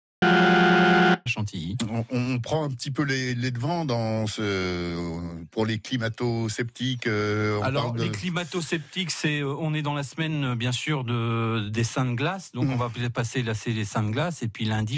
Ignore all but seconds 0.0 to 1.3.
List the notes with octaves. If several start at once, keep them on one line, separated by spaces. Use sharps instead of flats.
F3 F#3 G#3 F4 G4 F#5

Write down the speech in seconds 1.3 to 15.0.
Chantilly. On, on prend un petit peu les, les devants dans ce, pour les climato-sceptiques. euh, on Alors, parle de- les climato-sceptiques, c'est, euh, on est dans la semaine, bien sûr, de, des seins de glace. Donc, Mhm. on va passer lasser les seins de glace. Et puis, lundi,